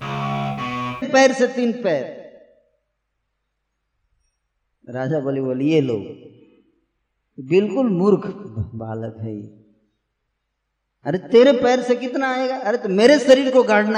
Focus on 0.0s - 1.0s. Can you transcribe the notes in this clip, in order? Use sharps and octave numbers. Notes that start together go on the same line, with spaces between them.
C#2
B2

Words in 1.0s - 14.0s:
पैर से तीन पैर। राजा बोले बोले, ये लो। बिल्कुल मूर्ख बालक है ये। अरे तेरे पैर से कितना आएगा? अरे तो मेरे शरीर को गाड़ना